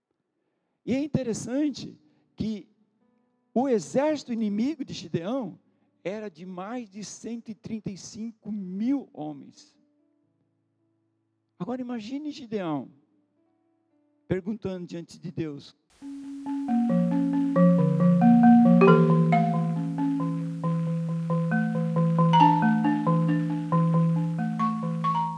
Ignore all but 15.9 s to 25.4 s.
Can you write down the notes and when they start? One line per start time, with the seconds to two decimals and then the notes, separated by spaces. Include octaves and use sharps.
16.02 C#4
16.23 C#4
16.46 C#4
16.68 A#3
16.90 F3
17.11 C#4
17.33 C#4
17.56 F3
17.78 D3
18.00 F3
18.21 A#3
18.43 A#3
18.65 F3
18.81 G4
18.87 E3 A4
19.10 E3
19.32 A3 F5
19.53 E3
19.76 C#4
19.98 C#4
20.20 E3
20.41 E3
20.64 E3
20.86 E3
21.09 E3
21.30 E3
21.52 A3
21.75 E3
21.96 E3
22.18 E3
22.33 A#5
22.40 D4 A5
22.62 A3
22.84 D4
23.07 E3
23.28 D4
23.50 D4
23.72 E3
23.94 E3
24.16 D4
24.39 A3
24.59 A3 C#6
24.83 E3
25.04 E3 C#6
25.15 A#5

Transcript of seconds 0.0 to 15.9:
E é interessante que o exército inimigo de Gideão era de mais de 135 mil homens. Agora imagine Gideão perguntando diante de Deus: